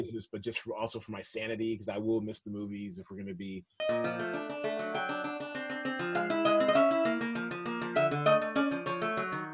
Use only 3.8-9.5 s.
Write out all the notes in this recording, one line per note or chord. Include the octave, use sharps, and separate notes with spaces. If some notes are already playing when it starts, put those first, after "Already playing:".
Already playing: D#5
A#2
F3
A3
D4
D4
A3
F#3
F#3 G5
D4
D4
D4
C4
C4
C4
F3
G#3 F5
E4
G#3 D#5
C4
D#5
C#4 E5
E4
A#3
A#3
F3
F3
A#3
F3
D3 E5
D3
A3 D#5
A3
C#4 D5
F3
F3 C#5
A3
F#3
D#3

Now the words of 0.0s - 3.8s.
my business, but just for also for my sanity, because I will miss the movies if we're going to be,